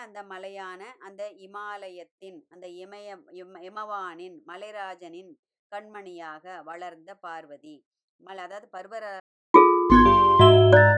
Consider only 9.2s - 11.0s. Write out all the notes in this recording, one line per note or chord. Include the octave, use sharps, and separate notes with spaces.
F4 G#4 A4
G#1 B3 C6 G#6
G2 G4
G#2 F#4 E5 E6 G7
D5 A#5 F#6 A6